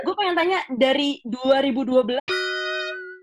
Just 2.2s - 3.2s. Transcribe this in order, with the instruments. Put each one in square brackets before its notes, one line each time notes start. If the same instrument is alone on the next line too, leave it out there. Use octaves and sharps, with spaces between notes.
[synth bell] F#4 F6 B6 [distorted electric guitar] D#5 [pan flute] F#6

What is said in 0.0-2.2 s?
gue pengen tanya dari 2012